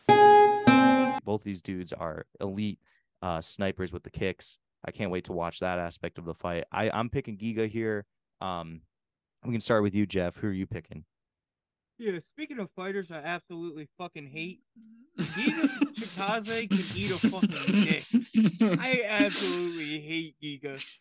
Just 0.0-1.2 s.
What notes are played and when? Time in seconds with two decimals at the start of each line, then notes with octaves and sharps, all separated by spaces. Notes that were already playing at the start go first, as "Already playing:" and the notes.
0.09 G#4
0.67 C4